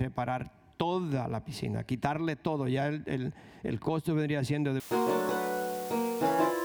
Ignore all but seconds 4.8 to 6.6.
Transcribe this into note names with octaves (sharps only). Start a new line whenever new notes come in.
A#3 F#4 A#4 C6
F#3 A3 D4
B4 F#5
A#3
E3 C#4 F5 B5
E4 F4 C5 D5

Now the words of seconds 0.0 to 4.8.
reparar toda la piscina, quitarle todo. Ya el, el costo vendría siendo de